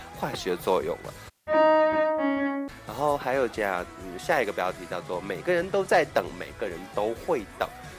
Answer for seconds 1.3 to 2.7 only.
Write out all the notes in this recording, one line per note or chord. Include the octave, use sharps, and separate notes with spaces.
D#4
C#4